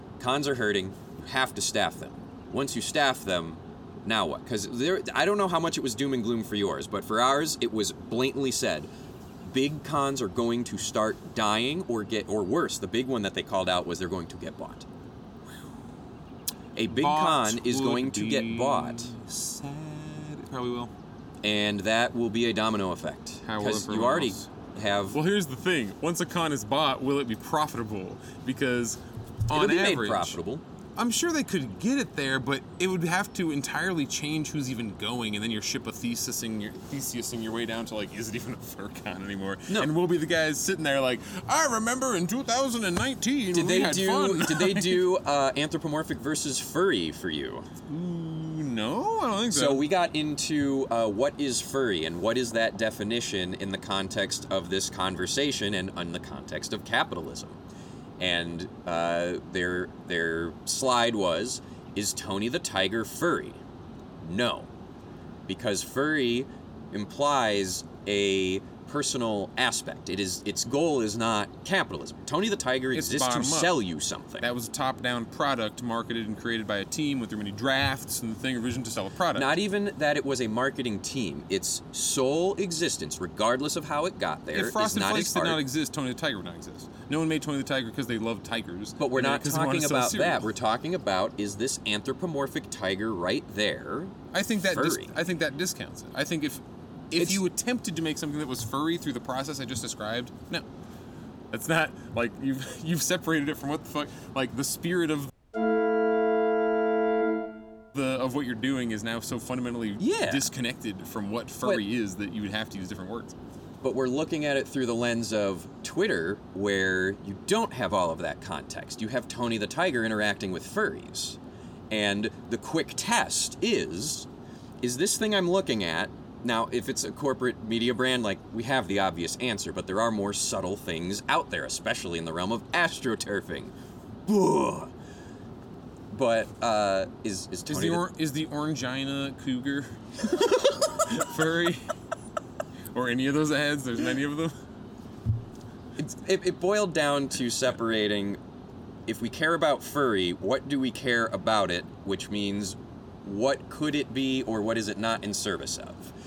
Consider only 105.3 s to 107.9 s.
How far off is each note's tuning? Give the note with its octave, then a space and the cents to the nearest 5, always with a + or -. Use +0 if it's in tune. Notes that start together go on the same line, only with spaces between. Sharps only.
A3 +0 E4 +0 F5 +0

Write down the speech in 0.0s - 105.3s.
cons are hurting, you have to staff them. Once you staff them, now what? Because there, I don't know how much it was doom and gloom for yours, but for ours, it was blatantly said, big cons are going to start dying or get, or worse. The big one that they called out was they're going to get bought. A big Bought con is going to get bought, Sad. It probably will. and that will be a domino effect. Because you already else? have. Well, here's the thing: once a con is bought, will it be profitable? Because on it'll be made profitable. I'm sure they could get it there, but it would have to entirely change who's even going, and then your ship of thesising your thesising your way down to like, is it even a FurCon anymore? No. And we'll be the guys sitting there like, I remember in 2019 Did they do? fun. did they do uh, anthropomorphic versus furry for you? Ooh, no, I don't think so. So we got into uh, what is furry and what is that definition in the context of this conversation and in the context of capitalism. And uh, their their slide was: Is Tony the Tiger furry? No, because furry implies a personal aspect. It is its goal is not capitalism. Tony the Tiger It's exists to up. sell you something. that was a top-down product marketed and created by a team with their many drafts and the thing, vision to sell a product. Not even that it was a marketing team. Its sole existence, regardless of how it got there, if is Frosted not Flakes its did art. not exist, Tony the Tiger would not exist. No one made Tony the Tiger because they loved tigers. but we're They made it not 'cause they wanted talking about that. We're talking about is this anthropomorphic tiger right there? I think that dis- I think that discounts it. I think if if you attempted to make something that was furry through the process I just described, no. That's not like you've you've separated it from what the fuck like the spirit of